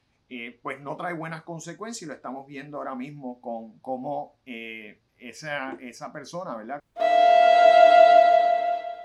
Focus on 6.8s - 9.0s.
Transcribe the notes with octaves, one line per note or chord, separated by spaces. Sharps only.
E5 F5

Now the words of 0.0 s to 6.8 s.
eh, pues no trae buenas consecuencias y lo estamos viendo ahora mismo con cómo eh, esa, esa, persona, ¿verdad?